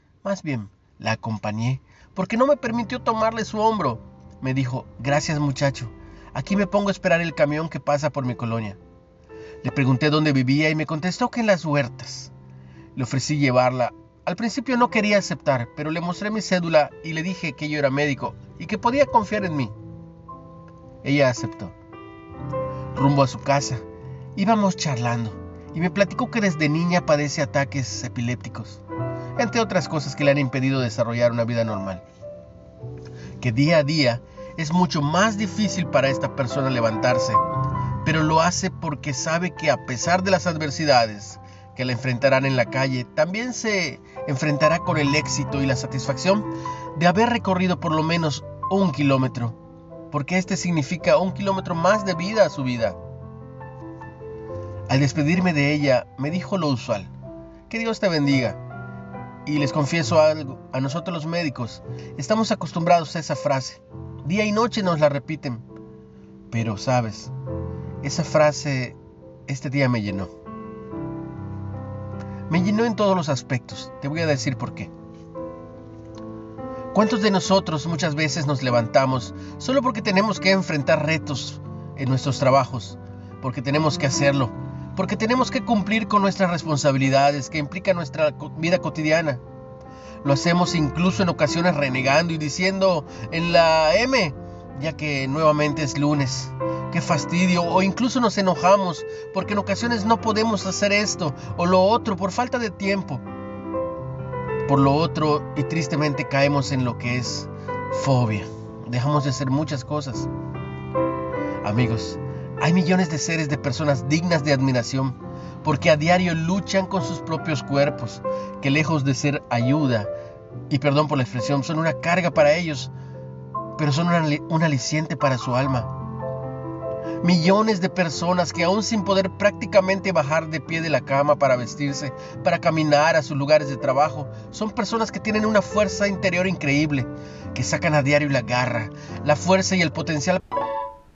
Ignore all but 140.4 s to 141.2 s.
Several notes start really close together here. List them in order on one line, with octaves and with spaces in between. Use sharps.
B5 C#5 A5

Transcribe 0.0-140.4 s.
más bien la acompañé, porque no me permitió tomarle su hombro. Me dijo, gracias muchacho, Aquí me pongo a esperar el camión que pasa por mi colonia. Le pregunté dónde vivía y me contestó que en las huertas. Le ofrecí llevarla. Al principio no quería aceptar, pero le mostré mi cédula y le dije que yo era médico y que podía confiar en mí. Ella aceptó. Rumbo a su casa, íbamos charlando y me platicó que desde niña padece ataques epilépticos, entre otras cosas que le han impedido desarrollar una vida normal. Que día a día es mucho más difícil para esta persona levantarse, pero lo hace porque sabe que a pesar de las adversidades que la enfrentarán en la calle, también se enfrentará con el éxito y la satisfacción de haber recorrido por lo menos un kilómetro, porque este significa un kilómetro más de vida a su vida. Al despedirme de ella, me dijo lo usual, que Dios te bendiga. Y les confieso algo, a nosotros los médicos estamos acostumbrados a esa frase. Día y noche nos la repiten. Pero, sabes, esa frase este día me llenó. Me llenó en todos los aspectos. Te voy a decir por qué. ¿Cuántos de nosotros muchas veces nos levantamos solo porque tenemos que enfrentar retos en nuestros trabajos? Porque tenemos que hacerlo. Porque tenemos que cumplir con nuestras responsabilidades que implica nuestra vida cotidiana. Lo hacemos incluso en ocasiones renegando y diciendo en la M, ya que nuevamente es lunes. Qué fastidio. O incluso nos enojamos porque en ocasiones no podemos hacer esto o lo otro por falta de tiempo. Por lo otro, y tristemente caemos en lo que es fobia. Dejamos de hacer muchas cosas. Amigos, hay millones de seres de personas dignas de admiración porque a diario luchan con sus propios cuerpos, que lejos de ser ayuda, y perdón por la expresión, son una carga para ellos, pero son un aliciente para su alma. Millones de personas que aún sin poder prácticamente bajar de pie de la cama para vestirse, para caminar a sus lugares de trabajo, son personas que tienen una fuerza interior increíble, que sacan a diario la garra, la fuerza y el potencial